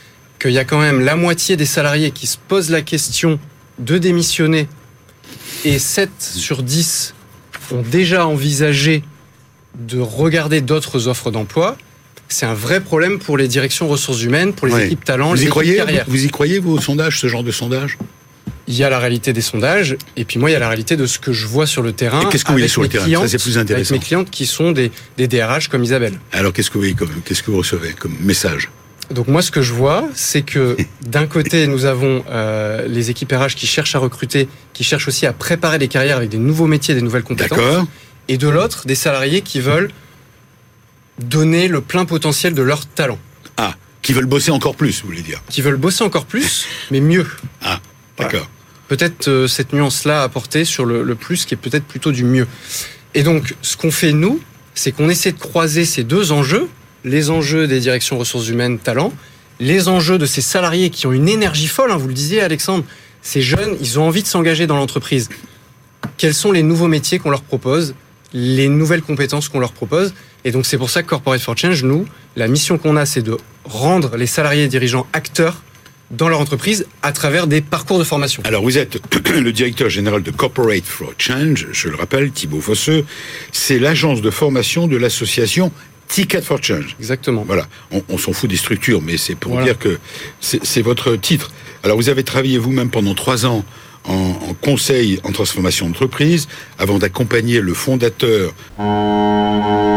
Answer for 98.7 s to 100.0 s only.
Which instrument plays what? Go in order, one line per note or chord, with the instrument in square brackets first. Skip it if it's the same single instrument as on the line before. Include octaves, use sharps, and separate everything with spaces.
[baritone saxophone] G#2
G#2